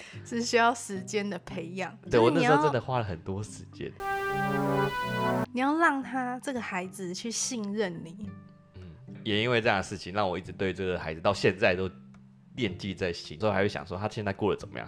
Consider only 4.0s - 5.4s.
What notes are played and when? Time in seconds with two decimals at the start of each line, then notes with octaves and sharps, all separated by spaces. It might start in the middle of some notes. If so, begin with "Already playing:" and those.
Already playing: G4
4.28 C#3 G3
4.63 B4
5.00 B2 F#3 A3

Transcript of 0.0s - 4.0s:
是需要时间的培养。对，我那时候真的花了很多时间。